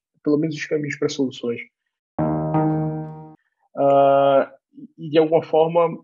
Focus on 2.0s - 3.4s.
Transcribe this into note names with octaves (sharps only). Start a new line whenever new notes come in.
D#2
D#3